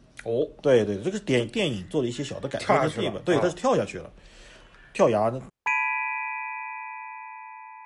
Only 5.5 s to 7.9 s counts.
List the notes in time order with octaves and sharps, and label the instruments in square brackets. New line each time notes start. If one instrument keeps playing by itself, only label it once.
[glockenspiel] A5 B5 G#6 B6 D7 D#7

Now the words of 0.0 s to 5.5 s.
哦，对对，这个电电影做了一些小的改跳下去了编的地方，对，啊他是跳下去了，跳崖，